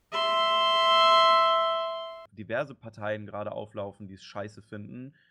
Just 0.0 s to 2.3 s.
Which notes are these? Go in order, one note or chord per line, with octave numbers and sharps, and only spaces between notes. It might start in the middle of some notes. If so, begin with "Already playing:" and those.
E5 C6